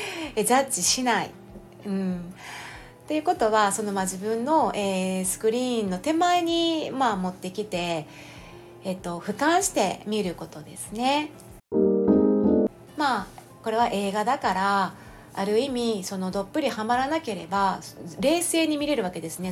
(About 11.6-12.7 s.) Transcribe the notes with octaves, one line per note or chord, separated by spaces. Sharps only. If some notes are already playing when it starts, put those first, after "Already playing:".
G3 A#3 D#4 G4 A#4
G#3 C4 D#4 G#4
G#3 B3 D4 F4 A4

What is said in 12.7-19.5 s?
まあこれは映画だからある意味そのどっぷりはまらなければ冷静に見れるわけですね。